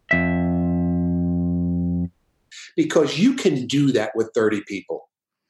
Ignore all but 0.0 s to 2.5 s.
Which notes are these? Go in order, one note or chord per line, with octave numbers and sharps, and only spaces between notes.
F2 E5